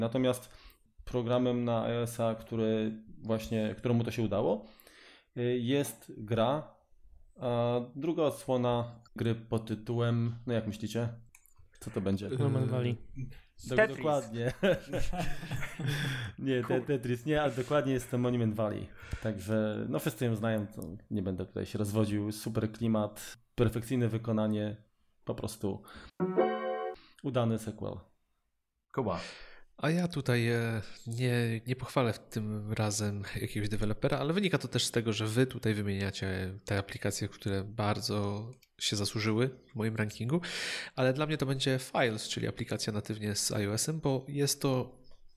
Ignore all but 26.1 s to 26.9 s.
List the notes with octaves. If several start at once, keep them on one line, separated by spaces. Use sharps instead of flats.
F#3
A3 F#4 C5 F#5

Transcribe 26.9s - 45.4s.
udany sequel. Kuba. A ja tutaj e, nie, nie pochwalę tym razem jakiegoś dewelopera, ale wynika to też z tego, że wy tutaj wymieniacie te aplikacje, które bardzo się zasłużyły w moim rankingu, ale dla mnie to będzie Files, czyli aplikacja natywnie z iOS-em, bo jest to